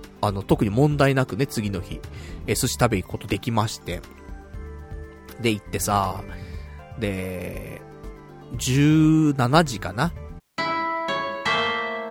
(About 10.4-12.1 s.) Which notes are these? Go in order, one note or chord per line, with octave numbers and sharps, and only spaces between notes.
E4
C#5
A3 A#3 C5 E5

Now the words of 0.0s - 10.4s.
あの、特に問題なくね、次の日、え、寿司食べ行くことできまして。で、行ってさ、で、17時かな、